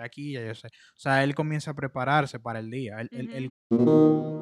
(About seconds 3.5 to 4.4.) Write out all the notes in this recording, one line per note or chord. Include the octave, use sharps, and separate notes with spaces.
A#2
B2
D#3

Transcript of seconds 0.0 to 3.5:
de aquí, ya yo sé... O sea, él comienza a prepararse para el día, el, el- el Ujú.